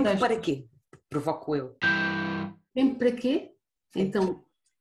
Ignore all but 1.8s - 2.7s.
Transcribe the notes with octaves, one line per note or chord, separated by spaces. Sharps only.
G2 E3 G6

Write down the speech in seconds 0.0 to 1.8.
Tempo para quê? Provoco eu.